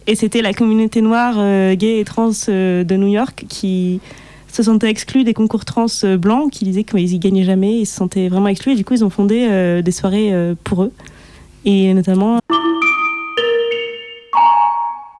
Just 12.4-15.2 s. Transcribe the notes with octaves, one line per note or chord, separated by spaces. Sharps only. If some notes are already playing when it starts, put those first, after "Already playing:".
E4 D6 G7
D#6 D7
A#4 A6 F7 G7
C#7 F7
G#5 A#5 C#6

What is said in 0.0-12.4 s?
Et c'était la communauté noire, euh, gay et trans euh, de New York qui se sentaient exclus des concours trans euh, blancs, qui disaient qu'ils y gagnaient jamais, ils se sentaient vraiment exclus. Et du coup, ils ont fondé euh, des soirées euh, pour eux. Et notamment.